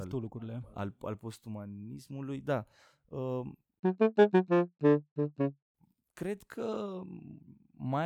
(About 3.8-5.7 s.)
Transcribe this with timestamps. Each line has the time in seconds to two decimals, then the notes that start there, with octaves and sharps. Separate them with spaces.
3.84 F#3
4.01 A3
4.18 G#3
4.34 F#3
4.50 F3
4.84 D3
5.18 D3
5.39 C#3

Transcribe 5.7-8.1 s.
cred că mai